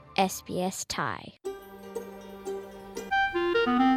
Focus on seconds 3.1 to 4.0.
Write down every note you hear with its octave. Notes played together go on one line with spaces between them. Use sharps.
G5
F4
A#4
B3
C4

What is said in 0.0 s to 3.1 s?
SBS Thai